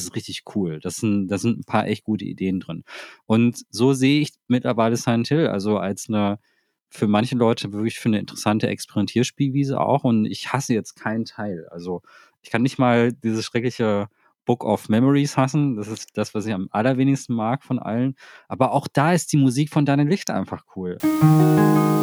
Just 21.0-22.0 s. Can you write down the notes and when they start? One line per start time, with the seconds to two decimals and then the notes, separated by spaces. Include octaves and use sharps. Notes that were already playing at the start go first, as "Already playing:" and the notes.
21.03 D#4
21.21 D#3
21.40 F#4
21.57 G#3
21.76 D#4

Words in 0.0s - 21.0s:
ist richtig cool. Das sind, da sind ein paar echt gute Ideen drin. Und so sehe ich mittlerweile Silent Hill, also als eine für manche Leute wirklich für eine interessante Experimentierspielwiese auch. Und ich hasse jetzt keinen Teil. Also ich kann nicht mal dieses schreckliche Book of Memories hassen. Das ist das, was ich am allerwenigsten mag von allen. Aber auch da ist die Musik von Daniel Licht einfach cool.